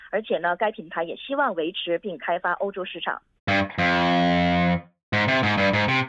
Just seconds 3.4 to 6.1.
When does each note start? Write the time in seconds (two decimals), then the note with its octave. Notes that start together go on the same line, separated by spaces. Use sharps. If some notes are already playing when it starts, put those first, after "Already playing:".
3.48 G2
3.78 F2
5.13 G#2
5.28 C3
5.43 G#2
5.57 G2
5.73 G#2
5.88 C3